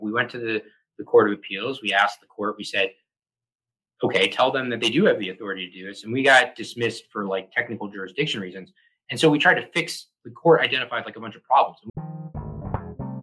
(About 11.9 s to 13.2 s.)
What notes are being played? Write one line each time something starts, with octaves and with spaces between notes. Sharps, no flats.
D#3 F3
G#1 D2
E1 G2 D3
E2 G2 B2
C3 G3 A3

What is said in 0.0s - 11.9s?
We went to the, the Court of Appeals. We asked the court, we said, okay, tell them that they do have the authority to do this. And we got dismissed for like technical jurisdiction reasons. And so we tried to fix the court identified like a bunch of problems and